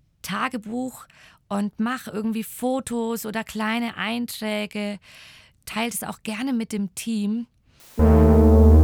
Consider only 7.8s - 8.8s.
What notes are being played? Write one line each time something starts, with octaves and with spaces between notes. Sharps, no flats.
D#2 A3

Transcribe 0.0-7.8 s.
Tagebuch und mach irgendwie Fotos oder kleine Einträge. Teilt es auch gerne mit dem Team.